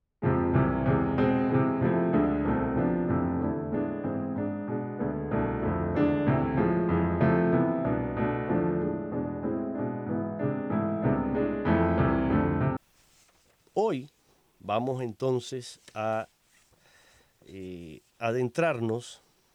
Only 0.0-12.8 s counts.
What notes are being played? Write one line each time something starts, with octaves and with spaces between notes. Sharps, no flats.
F2 C3 F3 G#3
C2 C3 E3
E2 C3 G#3
B2 G#3 C4
C3 E3 G#3
C3 F3 A3 E4
D2 D3 G#3 D4
C2 B2 A3 C4
C3 F3 B3 D4
F2 C3 E3 A3 D4
E2 D3 A3 E4
A2 G#3 B3 D4
G#2 E3 G#3 C4
G#2 G#3 D4
B2 G#3 D4
D2 D3 G#3 B3
C2 B2 A3 D4
F2 D3 A3 E4
E2 D3 G#3 D4
D2 C3 E3
A2 F3 G#3
F2 E3 G#3
C3 F3 A3 E4
C3 E3 B3 E4
C2 B2 B3 D4
B2 A3 D4
E2 D3 F3 A3 D4
A2 G#3 D4
E2 B2 G#3 D4
A2 G#3 C4 E4
B2 G#3 D4
G#2 E3 B3 E4
C3 G#3 D4
G#2 E3 A3 E4
C2 C3 G#3 B3 D4
A2 G#3 D4
F2 E3 A3 E4
C2 C3 E3
F2 D3 A3
C3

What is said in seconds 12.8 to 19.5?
hoy vamos entonces a eh, adentrarnos